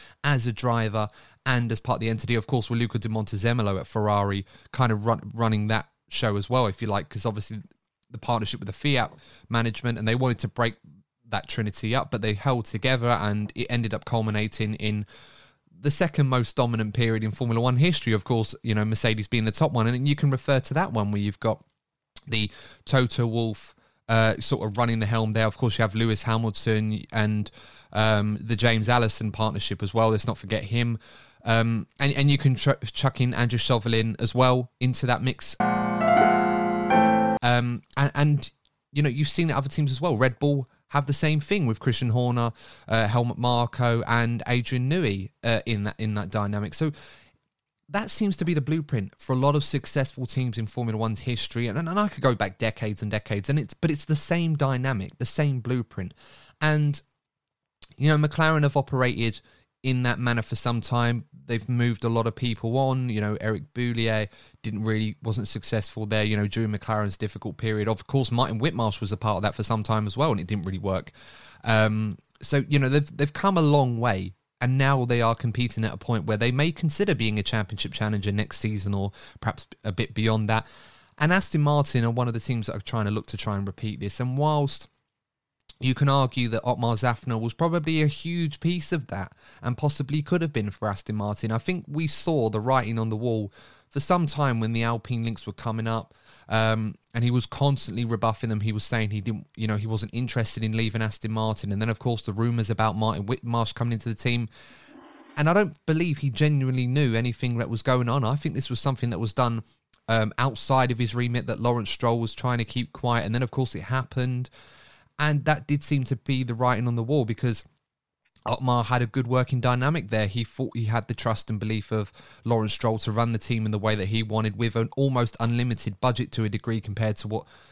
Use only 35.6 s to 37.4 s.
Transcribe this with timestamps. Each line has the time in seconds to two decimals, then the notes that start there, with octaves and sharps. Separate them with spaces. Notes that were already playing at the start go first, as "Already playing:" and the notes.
Already playing: A#2 F3 G#3 F#5
36.01 E5
36.08 F5
36.16 A#2 F3 G#3 F#5
36.90 A2 E3 A3 C4 G5